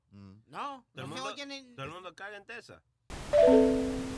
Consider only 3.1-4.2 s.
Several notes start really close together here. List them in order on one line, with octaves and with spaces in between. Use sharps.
D5 E5 B4 C4 A4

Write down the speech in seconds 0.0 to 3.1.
Mm. No. ¿Todo el, No se mundo, oyen en... todo el mundo caga en Tesa?